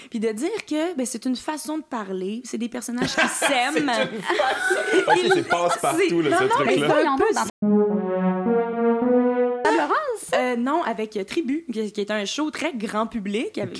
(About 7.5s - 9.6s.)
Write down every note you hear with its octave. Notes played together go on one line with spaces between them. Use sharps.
G#3
F#3
A#3
A#3
B3